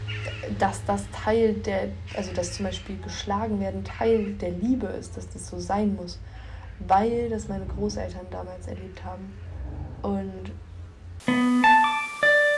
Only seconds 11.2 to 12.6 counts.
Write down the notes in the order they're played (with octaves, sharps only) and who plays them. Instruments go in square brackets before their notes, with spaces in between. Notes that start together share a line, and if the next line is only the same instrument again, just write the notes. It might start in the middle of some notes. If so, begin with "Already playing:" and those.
[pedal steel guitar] B3
A5
D6
D5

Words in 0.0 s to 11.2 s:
dass das Teil der, also dass zum Beispiel geschlagen werden Teil der Liebe ist, dass das so sein muss, weil das meine Großeltern damals erlebt haben. Und